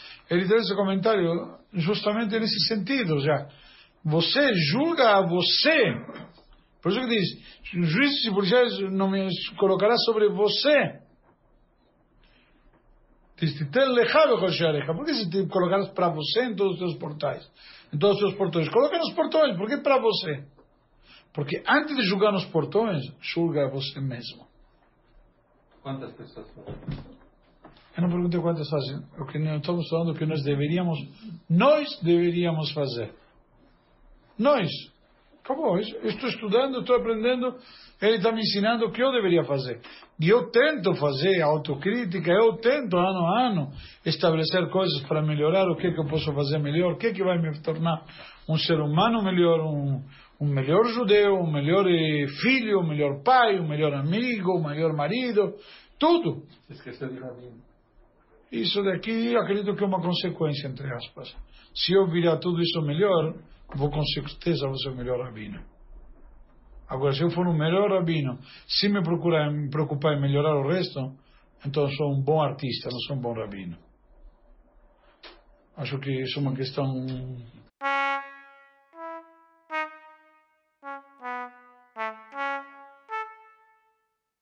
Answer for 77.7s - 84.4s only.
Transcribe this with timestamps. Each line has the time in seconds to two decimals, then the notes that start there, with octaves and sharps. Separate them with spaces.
77.83 C#4
78.95 E4
79.72 D#4
80.84 C#4
81.22 B3
81.98 A3
82.35 C#4
83.11 A4